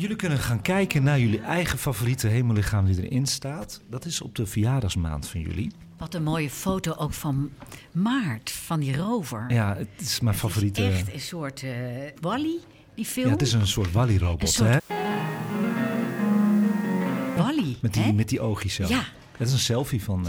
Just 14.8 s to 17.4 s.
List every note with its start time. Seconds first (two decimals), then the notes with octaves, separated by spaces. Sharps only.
14.90 F2 G#4
14.97 F#4
15.05 G#3 G#4
15.11 C3 D#3 D#4
15.33 A#2
15.49 F#3 G#3
15.63 A#3
15.76 G#2 C3 C4
15.92 G#3
15.98 F3 A#3
16.19 F#2 G#3
16.40 F3
16.62 F#2 A#3
16.84 C#3 F#3
17.01 C#4
17.05 F#2 C3 C4